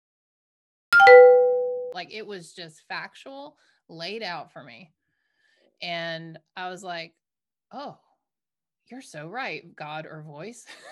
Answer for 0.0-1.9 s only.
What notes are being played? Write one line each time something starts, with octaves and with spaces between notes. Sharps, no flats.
F6
G5
B4